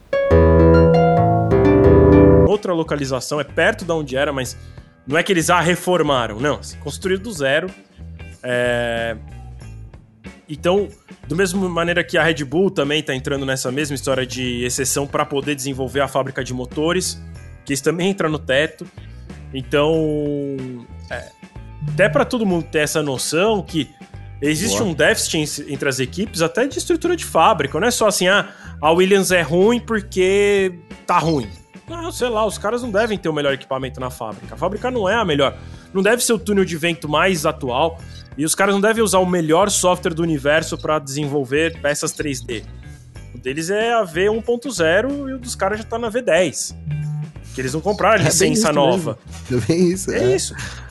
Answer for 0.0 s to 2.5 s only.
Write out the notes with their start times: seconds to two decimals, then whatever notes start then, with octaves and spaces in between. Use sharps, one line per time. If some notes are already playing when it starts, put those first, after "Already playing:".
0.13 C#5
0.31 E2
0.59 E4
0.74 F6
0.94 F5
1.17 A2
1.51 C2
1.65 D4
1.84 E2
2.12 D4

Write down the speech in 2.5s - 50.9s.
outra localização, é perto de onde era, mas não é que eles a reformaram, não, se construiu do zero. É... Então, da mesma maneira que a Red Bull também está entrando nessa mesma história de exceção para poder desenvolver a fábrica de motores, que isso também entra no teto. Então, é... até para todo mundo ter essa noção que Existe Boa. um déficit entre as equipes até de estrutura de fábrica. Não é só assim, ah, a Williams é ruim porque tá ruim. Não, sei lá, os caras não devem ter o melhor equipamento na fábrica. A fábrica não é a melhor. Não deve ser o túnel de vento mais atual. E os caras não devem usar o melhor software do universo para desenvolver peças 3D. O deles é a V1.0 e o dos caras já tá na V10. Que eles não compraram a licença é nova. Mesmo. É bem isso. É, é. isso.